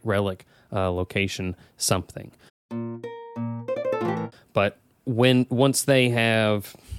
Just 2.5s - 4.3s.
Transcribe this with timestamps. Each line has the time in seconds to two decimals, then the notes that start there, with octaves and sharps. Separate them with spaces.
2.71 A#2
3.04 A#4
3.36 A#2
3.68 C5
3.76 D5
3.85 C5
3.92 A4
4.01 A2 F4
4.05 E3 G4
4.17 A#4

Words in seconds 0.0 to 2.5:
Relic, uh, location, something.